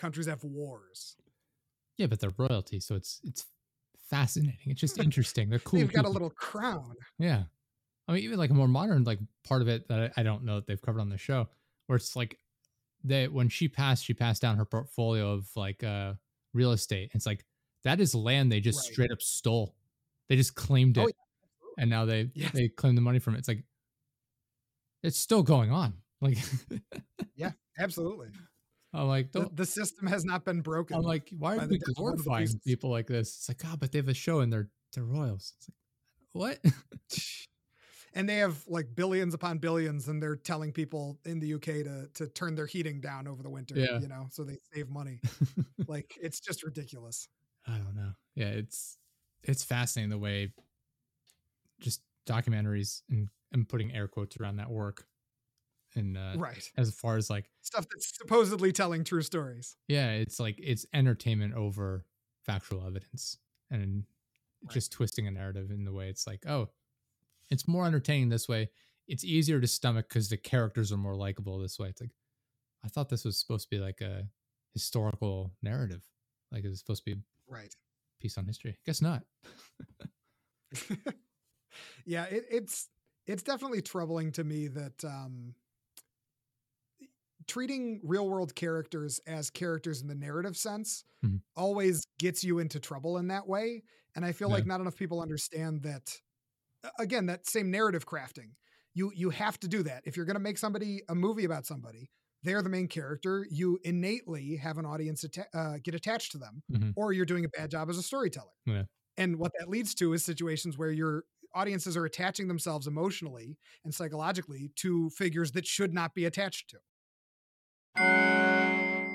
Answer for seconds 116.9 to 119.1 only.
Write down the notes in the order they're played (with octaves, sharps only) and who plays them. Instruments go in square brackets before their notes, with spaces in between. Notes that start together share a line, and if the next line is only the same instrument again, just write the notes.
[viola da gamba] F#3 G#3 C#4 [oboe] F#5 [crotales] C7